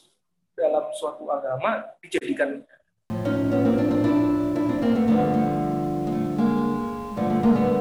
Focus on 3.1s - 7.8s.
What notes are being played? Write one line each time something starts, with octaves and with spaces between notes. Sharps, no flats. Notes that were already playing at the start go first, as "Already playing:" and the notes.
Already playing: A2 F3
C#4 D#4
B3 C#4
A#3 C4
C4 D4
C4 D4
D4 E4
D4 E4
C4 D4
A#3 C4
A3 B3
G2 D3 F3 A3 B3
A3
G#3
A3
G#3 A#3
G2 D3 F3 A3
A3
G#3 A#3
A3 B3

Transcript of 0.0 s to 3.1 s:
dalam suatu agama dijadikan